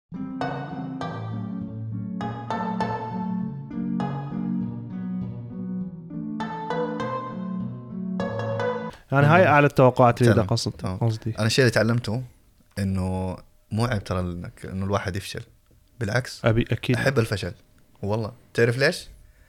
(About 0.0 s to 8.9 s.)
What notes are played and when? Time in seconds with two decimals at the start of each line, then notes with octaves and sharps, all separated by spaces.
0.12 E3 G3 C4
0.41 C#3 F#4
0.71 E3 G3 C4
1.01 A2 G4
1.31 F#3 A3 C#4
1.61 A2
1.91 F#3 A3 C#4
2.21 A#2 G#4
2.50 F#3 A3 A4
2.80 A#2 A4
3.11 F#3 A3
3.41 C#3
3.71 F#3 A#3 D4
4.00 C#3 G#4
4.30 F#3 A#3 D4
4.60 A#2
4.90 F#3 B3
5.21 A#2
5.50 F#3 B3
5.81 E3
6.10 A3 D4
6.40 E3 A4
6.70 A3 D4 B4
6.99 B2 C5
7.30 F#3 A3
7.60 B2
7.90 F#3 A3
8.20 A2 C#5
8.39 C#5
8.50 E3 A3
8.60 B4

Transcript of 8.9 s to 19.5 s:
يعني هاي أعلى التوقعات اللي قصد. قصدي. أنا الشيء اللي تعلمته إنه مو عيب ترى انك إنه الواحد يفشل. بالعكس. ابي أكيد. أحب الفشل. والله. تعرف ليش؟